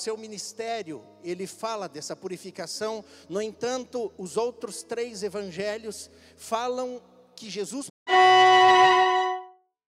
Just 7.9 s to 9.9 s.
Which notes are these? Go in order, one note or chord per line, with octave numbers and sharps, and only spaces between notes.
F#4 B5